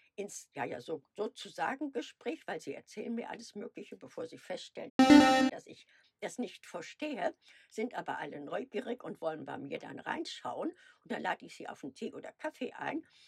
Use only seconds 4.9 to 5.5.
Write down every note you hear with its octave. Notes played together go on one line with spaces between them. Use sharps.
C4
D4
C4